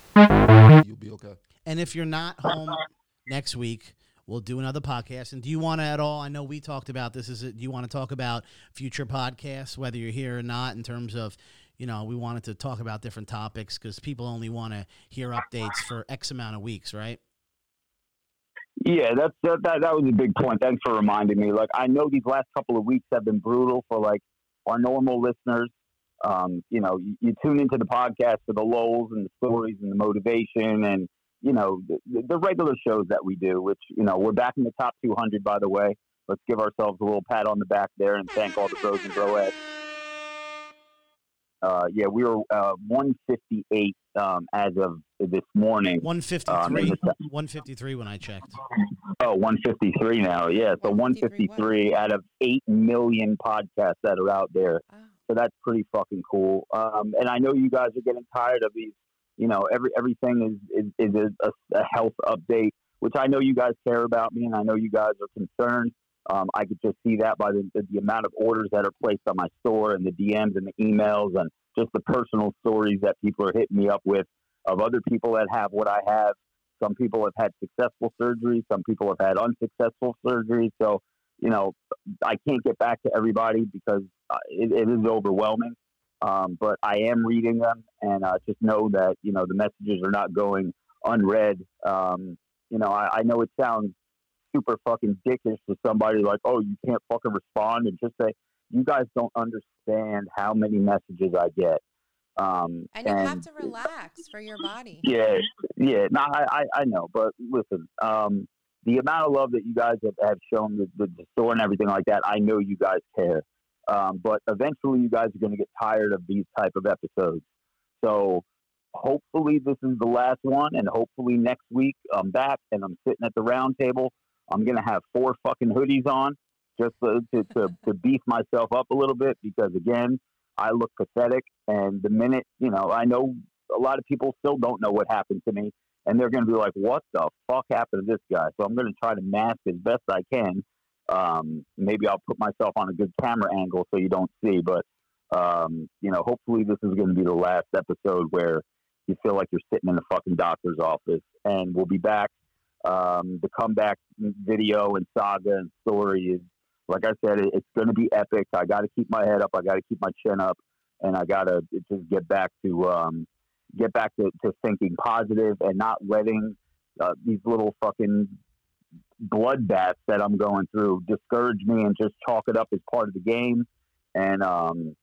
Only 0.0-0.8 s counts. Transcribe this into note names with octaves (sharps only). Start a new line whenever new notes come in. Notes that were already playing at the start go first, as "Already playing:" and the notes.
G#3
G#1
A2
D#3